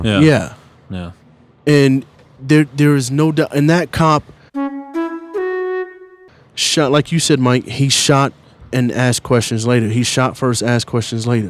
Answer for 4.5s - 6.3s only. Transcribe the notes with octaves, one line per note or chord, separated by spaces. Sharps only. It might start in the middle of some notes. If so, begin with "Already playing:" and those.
C#4
E4
G#4
F#4